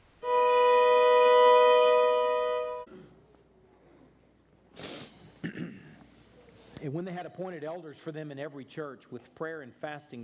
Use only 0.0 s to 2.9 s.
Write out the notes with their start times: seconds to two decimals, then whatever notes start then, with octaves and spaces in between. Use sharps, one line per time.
0.26 B4 D#5